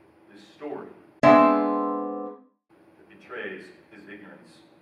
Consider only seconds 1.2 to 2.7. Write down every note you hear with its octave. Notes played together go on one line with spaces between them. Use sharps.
G#3 B3 C4 D4 E5